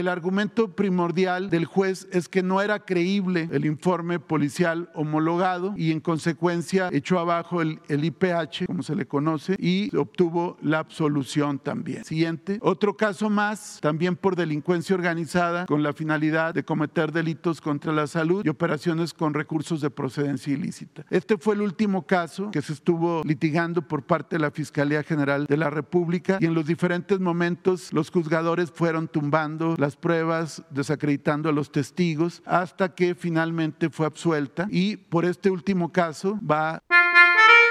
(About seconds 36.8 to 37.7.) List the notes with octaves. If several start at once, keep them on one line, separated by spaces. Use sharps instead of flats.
F4
F4
A4
A#4